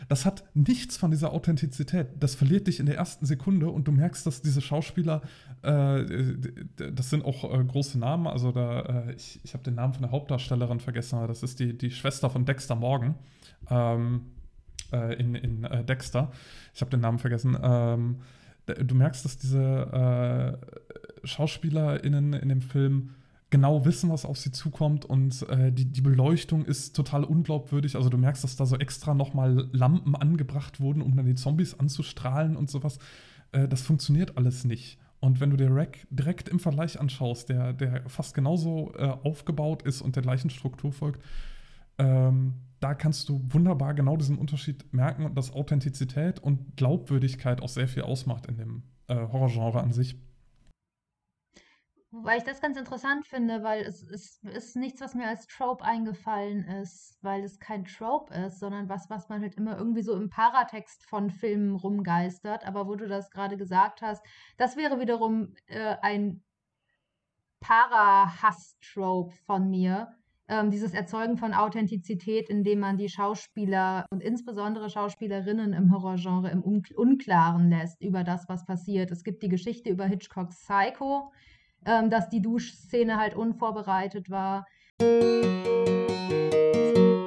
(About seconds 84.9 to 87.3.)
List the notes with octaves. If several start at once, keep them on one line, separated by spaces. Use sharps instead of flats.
A#3
F#4
F#3
A#3
F#3
F#4
D#3
D#3
A#3
F#3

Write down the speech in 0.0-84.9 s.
Das hat nichts von dieser Authentizität. Das verliert dich in der ersten Sekunde und du merkst, dass diese Schauspieler, äh, das sind auch äh, große Namen. Also da, äh, ich, ich habe den Namen von der Hauptdarstellerin vergessen, aber das ist die, die Schwester von Dexter Morgan. Ähm, äh, in, in äh, Dexter. Ich habe den Namen vergessen. Ähm, du merkst, dass diese äh, SchauspielerInnen in dem Film genau wissen, was auf sie zukommt und äh, die, die Beleuchtung ist total unglaubwürdig. Also du merkst, dass da so extra nochmal Lampen angebracht wurden, um dann die Zombies anzustrahlen und sowas. Äh, das funktioniert alles nicht. Und wenn du dir Rack direkt im Vergleich anschaust, der, der fast genauso äh, aufgebaut ist und der gleichen Struktur folgt, ähm, da kannst du wunderbar genau diesen Unterschied merken und dass Authentizität und Glaubwürdigkeit auch sehr viel ausmacht in dem äh, Horrorgenre an sich. Wobei ich das ganz interessant finde, weil es, es ist nichts, was mir als Trope eingefallen ist, weil es kein Trope ist, sondern was, was man halt immer irgendwie so im Paratext von Filmen rumgeistert. Aber wo du das gerade gesagt hast, das wäre wiederum äh, ein Para-Hass-Trope von mir, ähm, dieses Erzeugen von Authentizität, indem man die Schauspieler und insbesondere Schauspielerinnen im Horrorgenre im Un Unklaren lässt über das, was passiert. Es gibt die Geschichte über Hitchcocks Psycho, ähm, dass die Duschszene halt unvorbereitet war.